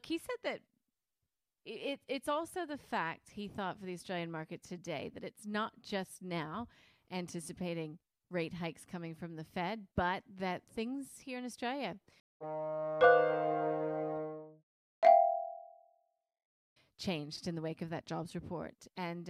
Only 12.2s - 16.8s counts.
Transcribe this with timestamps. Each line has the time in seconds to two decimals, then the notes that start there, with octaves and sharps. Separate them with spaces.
12.41 D#3
13.01 B4 C5 F5 D6 F#6
15.03 E5 F5 G5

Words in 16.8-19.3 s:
changed in the wake of that jobs report. And